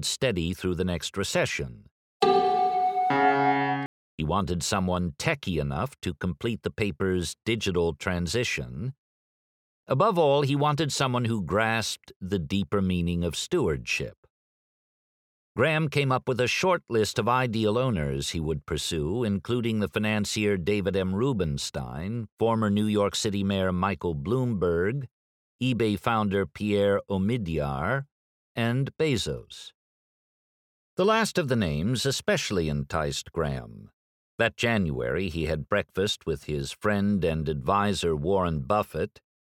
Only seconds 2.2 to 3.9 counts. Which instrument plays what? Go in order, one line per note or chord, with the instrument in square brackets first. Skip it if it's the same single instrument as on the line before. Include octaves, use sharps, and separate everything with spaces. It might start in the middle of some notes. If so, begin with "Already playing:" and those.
[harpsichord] G4 [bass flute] F#5
[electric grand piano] C#3